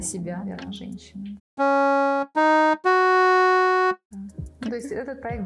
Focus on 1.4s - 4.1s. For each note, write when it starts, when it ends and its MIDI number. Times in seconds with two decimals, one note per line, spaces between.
1.58 2.22 61
2.36 2.73 63
2.85 3.90 66